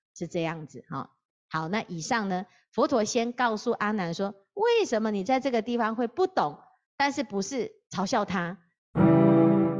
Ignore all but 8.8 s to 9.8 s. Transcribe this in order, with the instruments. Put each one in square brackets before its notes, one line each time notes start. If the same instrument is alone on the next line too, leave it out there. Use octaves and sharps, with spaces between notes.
[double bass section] C#3 E3 G3